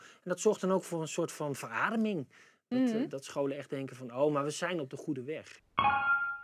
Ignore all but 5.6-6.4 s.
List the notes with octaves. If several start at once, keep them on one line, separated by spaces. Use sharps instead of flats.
C#6
G#5
F6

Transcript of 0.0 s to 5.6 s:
En dat zorgt dan ook voor een soort van verademing. Dat, mm -hmm. dat, scholen echt denken van, oh, maar we zijn op de goede weg.